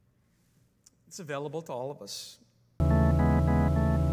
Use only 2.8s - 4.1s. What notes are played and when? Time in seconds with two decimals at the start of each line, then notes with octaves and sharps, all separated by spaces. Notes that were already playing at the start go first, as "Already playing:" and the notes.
Already playing: D#2 C#3 E3
2.91 A3
3.19 G#3 B3
3.48 G#3 B3
3.76 A3